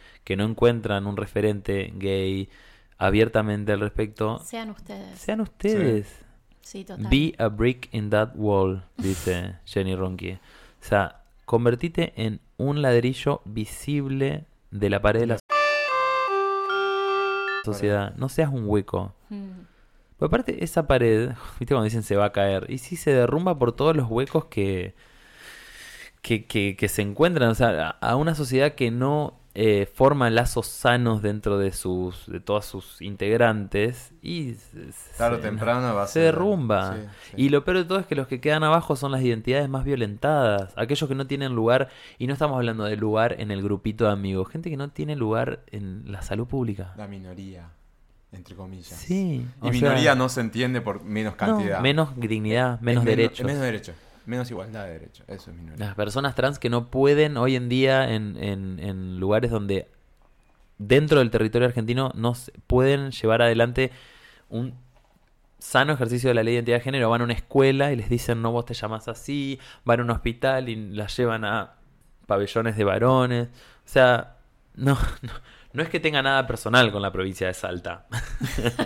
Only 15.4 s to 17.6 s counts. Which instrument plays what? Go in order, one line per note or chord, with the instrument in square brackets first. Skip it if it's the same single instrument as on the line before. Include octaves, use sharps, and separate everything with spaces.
[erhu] D5 [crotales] D6
[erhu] C5 [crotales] D6
[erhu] G4
[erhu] G4 [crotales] F6
[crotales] D6
A6